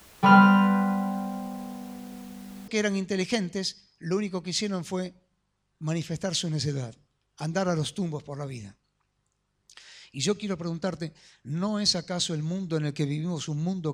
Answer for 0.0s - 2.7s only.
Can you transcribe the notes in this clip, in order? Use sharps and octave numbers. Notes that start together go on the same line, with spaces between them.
G3 B3 B4 C5 F6